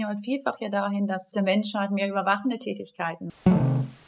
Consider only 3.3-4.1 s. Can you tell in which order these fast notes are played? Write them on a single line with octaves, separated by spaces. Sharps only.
F#3 A3 D#3 C3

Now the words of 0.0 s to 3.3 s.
ja heute vielfach ja dahin, dass der Mensch halt mehr überwachende Tätigkeiten